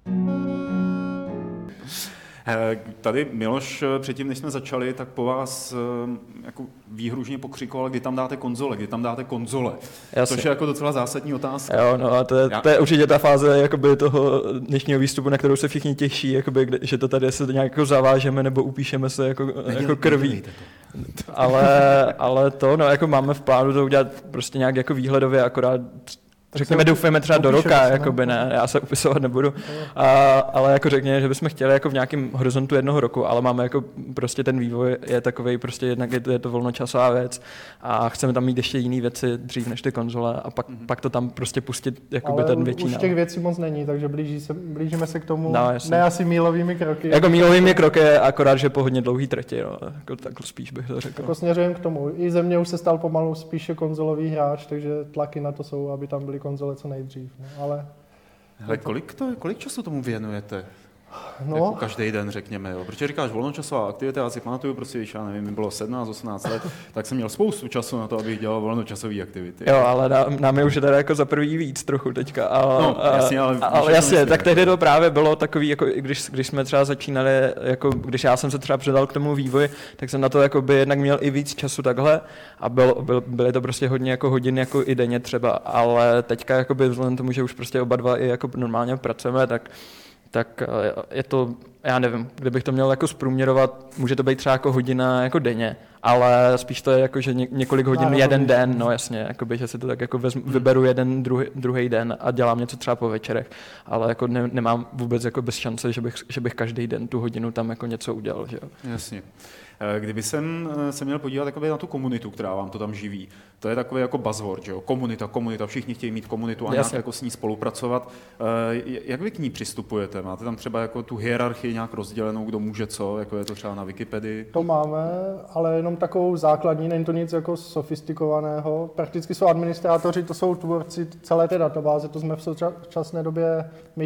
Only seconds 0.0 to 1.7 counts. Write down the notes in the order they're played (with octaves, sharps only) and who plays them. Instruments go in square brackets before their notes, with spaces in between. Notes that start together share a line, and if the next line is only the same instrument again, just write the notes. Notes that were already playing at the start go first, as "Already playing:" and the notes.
[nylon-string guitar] B2 F#3 A#3
[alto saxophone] C#4
C#4
[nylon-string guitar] B2 F#3 A#3
A2 F3 A#3 D#4 G#4